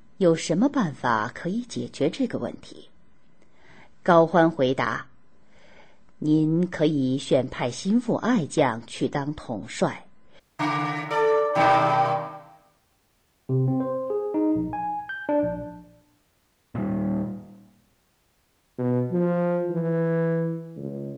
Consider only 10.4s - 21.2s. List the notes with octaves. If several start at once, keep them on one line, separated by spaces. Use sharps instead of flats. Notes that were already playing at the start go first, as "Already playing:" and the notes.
C#3
A4 D5
G2 B2 D#3
C3
C4
C5
G#4
D#4
A#1
G#5
G6
D4
A#1
A#2 G3
B2
F3
E3
C#2